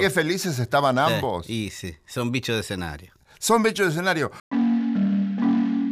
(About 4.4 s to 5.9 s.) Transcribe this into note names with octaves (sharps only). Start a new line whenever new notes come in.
A#3 C#4
G3
A#3 C#4